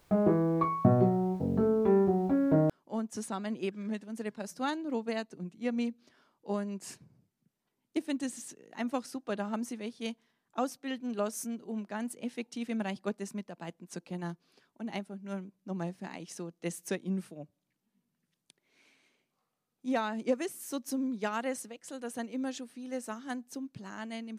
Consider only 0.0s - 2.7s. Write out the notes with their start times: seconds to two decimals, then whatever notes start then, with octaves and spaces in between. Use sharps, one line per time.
0.11 G#3
0.26 E3
0.61 C#6
0.85 B2
1.00 F#3
1.40 F#1
1.57 A3
1.85 G3
2.07 F#3
2.29 C#4
2.51 D#3